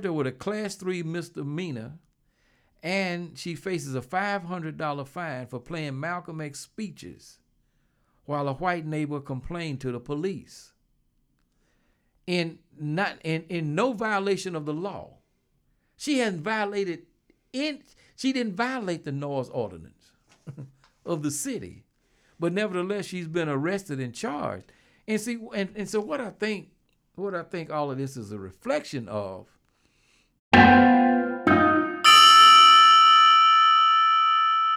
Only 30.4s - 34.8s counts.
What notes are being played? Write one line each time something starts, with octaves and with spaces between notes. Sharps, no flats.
B3 F4 B4 C5 G5
D#4 F4
D#6 E6 A6 D7 F7 F#7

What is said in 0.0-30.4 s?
her with a class three misdemeanor, and she faces a $500 fine for playing Malcolm X speeches while a white neighbor complained to the police. In not in, in no violation of the law. She hadn't violated in she didn't violate the noise ordinance of the city but nevertheless she's been arrested and charged. And see, and, and so what I think, what I think all of this is a reflection of